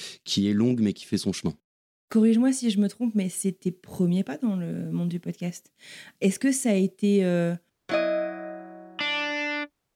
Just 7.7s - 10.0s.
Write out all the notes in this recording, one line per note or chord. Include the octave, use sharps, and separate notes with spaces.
F#3 E4 D#5
D4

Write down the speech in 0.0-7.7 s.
qui est longue mais qui fait son chemin. Corrige-moi si je me trompe, mais c'est tes premiers pas dans le monde du podcast. Est-ce que ça a été